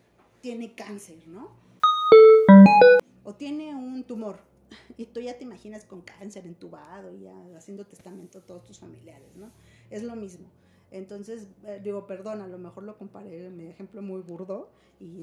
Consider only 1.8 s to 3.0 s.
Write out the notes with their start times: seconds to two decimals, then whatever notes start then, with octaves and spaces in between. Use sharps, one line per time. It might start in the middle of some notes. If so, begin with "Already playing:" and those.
1.83 D#6
2.12 A4
2.49 G3
2.66 G#5
2.82 B4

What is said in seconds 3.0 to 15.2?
O tiene un tumor, y tú ya te imaginas con cáncer entubado y ya haciendo testamento a todos tus familiares, ¿no? Es lo mismo. Entonces, eh, digo, perdón, a lo mejor lo comparé en mi ejemplo muy burdo y